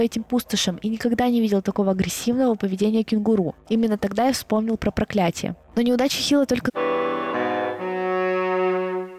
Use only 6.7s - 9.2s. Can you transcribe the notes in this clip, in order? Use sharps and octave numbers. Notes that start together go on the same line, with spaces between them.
E2 G2 E3 D4 B4 C#5
G#2 B2
F#3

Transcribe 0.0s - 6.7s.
этим пустошам и никогда не видел такого агрессивного поведения кенгуру. Именно тогда я вспомнил про проклятие. Но неудачи Хилла только